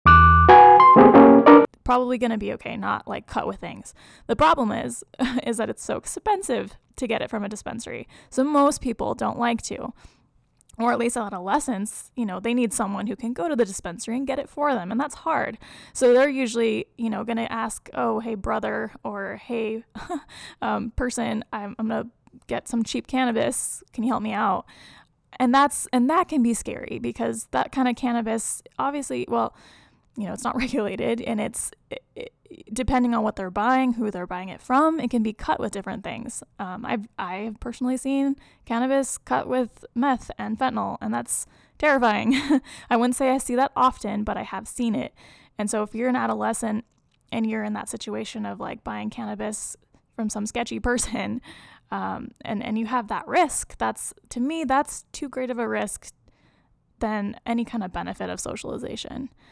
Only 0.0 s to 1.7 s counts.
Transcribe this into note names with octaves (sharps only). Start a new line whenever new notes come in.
E2 D6 F#6
F#4 B4 G#5
C6
A3 B3 C4 G4 G#4
A#3 C#4 G4
D4 A#4 B4 D5